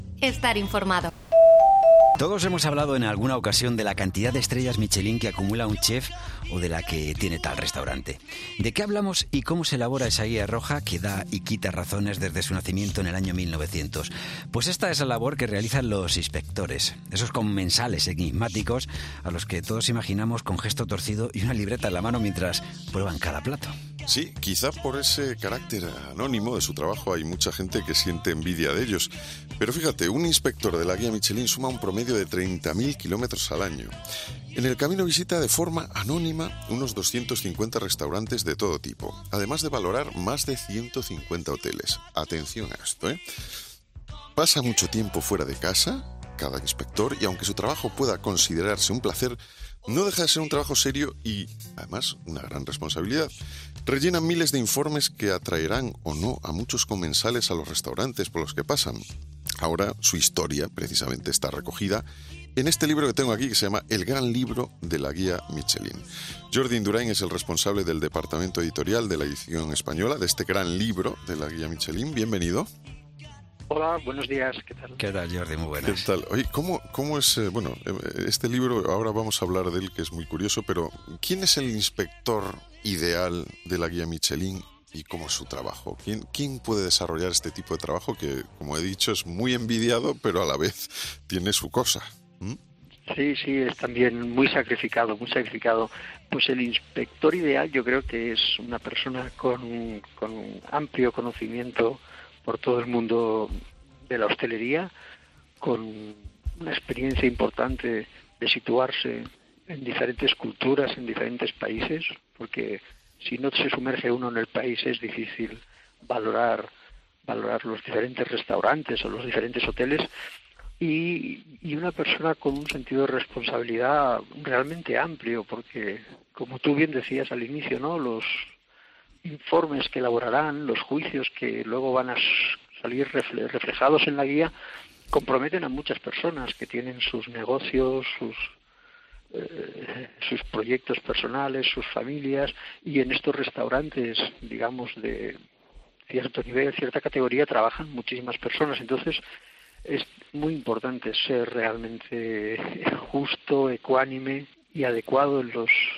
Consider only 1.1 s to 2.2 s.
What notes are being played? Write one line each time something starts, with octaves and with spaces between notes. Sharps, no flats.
E5
G5
E5
G5